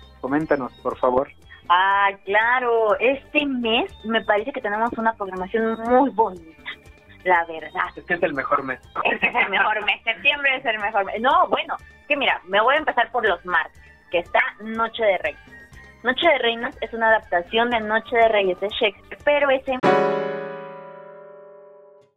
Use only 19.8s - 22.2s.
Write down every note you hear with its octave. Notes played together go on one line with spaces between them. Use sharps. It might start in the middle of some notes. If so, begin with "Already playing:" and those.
E3 G3 G#3 C#4 F#4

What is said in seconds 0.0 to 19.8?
coméntanos, por favor. Ah, claro. Este mes me parece que tenemos una programación muy bonita. La verdad. Este es el mejor mes. Este es el mejor mes. Septiembre es el mejor mes. No, bueno, que mira, me voy a empezar por los martes, que está Noche de Reyes. Noche de Reinas es una adaptación de Noche de Reyes de Shakespeare, pero es en